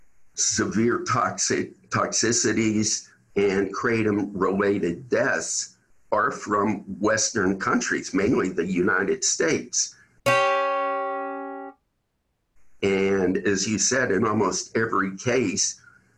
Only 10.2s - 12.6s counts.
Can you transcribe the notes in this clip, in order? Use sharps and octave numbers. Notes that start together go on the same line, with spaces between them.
C#4 G4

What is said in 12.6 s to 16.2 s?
And as you said, in almost every case,